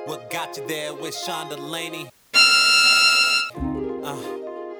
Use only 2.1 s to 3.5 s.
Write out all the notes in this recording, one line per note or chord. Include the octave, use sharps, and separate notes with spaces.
E6 F6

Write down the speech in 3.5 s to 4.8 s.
Uh,